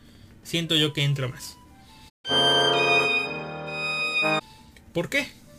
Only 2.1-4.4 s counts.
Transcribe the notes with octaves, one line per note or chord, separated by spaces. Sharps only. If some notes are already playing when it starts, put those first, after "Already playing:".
F2 C#3 F3 A#3 G6
D#6
D#2 D#3 G3
D#6
D#3 G#3 D#4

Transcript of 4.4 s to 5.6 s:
¿Por qué?